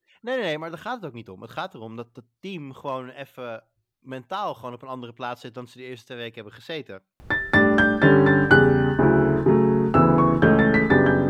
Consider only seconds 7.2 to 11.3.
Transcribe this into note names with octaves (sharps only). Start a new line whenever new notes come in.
A6
A2 G3 D4 A6
G6
G2 D3 G3 C#4 A6
A6
E2 C#3 G3 F#6
D2 C#3 F#3 A3 E4
C#3 F#3 A3
D2 C#3 E3 B3 E4 E6
C#6
C#2 C#3 E3 A3 C#4 G6
A6
B6
F#2 C#3 G3 B3 D4 A6
G6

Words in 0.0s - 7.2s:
Nee, nee, nee, maar daar gaat het ook niet om. Het gaat erom dat het team gewoon even mentaal gewoon op een andere plaats zit dan ze de eerste twee weken hebben gezeten.